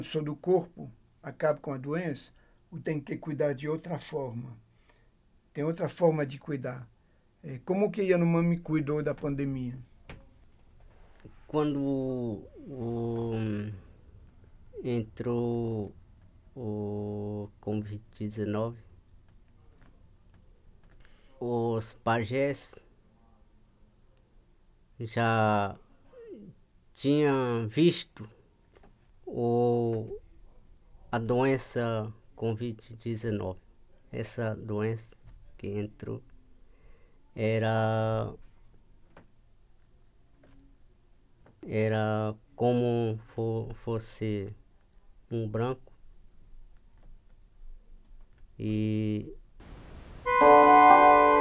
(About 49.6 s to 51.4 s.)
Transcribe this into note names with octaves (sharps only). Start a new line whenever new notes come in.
B4 C6
D3
F#5
G4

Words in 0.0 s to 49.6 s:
só do corpo acaba com a doença? Ou tem que cuidar de outra forma? Tem outra forma de cuidar. É, como que Yanomami cuidou da pandemia? Quando o, entrou o Covid-19, os pajés já tinha visto o, a doença Covid-19. Essa doença que entrou era era como for, fosse um branco e